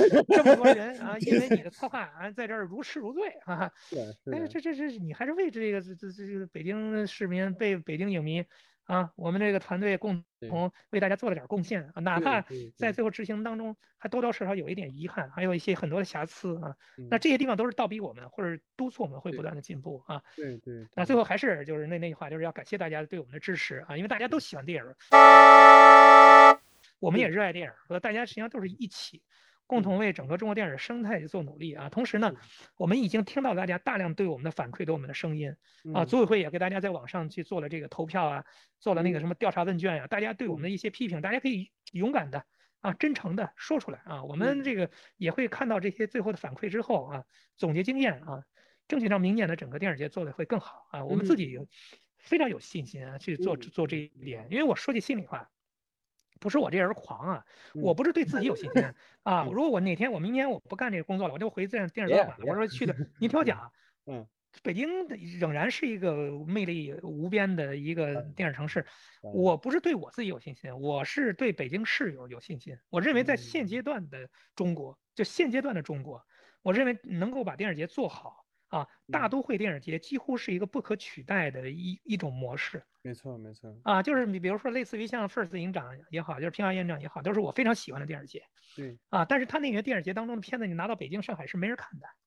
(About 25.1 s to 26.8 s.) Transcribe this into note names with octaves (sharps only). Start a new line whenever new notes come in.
C#4 A4 D5 E5